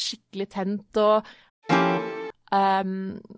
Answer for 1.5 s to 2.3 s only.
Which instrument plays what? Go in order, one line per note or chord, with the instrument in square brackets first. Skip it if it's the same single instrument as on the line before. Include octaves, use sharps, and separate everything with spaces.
[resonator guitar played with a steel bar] F3 A#3 C#4 E4 G4 [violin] A4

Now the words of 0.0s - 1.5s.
skikkelig tent, og,